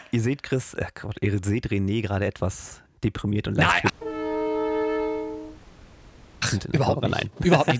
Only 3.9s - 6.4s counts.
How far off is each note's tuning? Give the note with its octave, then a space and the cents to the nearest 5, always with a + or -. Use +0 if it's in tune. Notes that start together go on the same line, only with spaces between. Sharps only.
D#4 +0 A4 -15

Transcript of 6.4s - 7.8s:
schwitzend in der überhaupt nicht. Überhaupt nicht.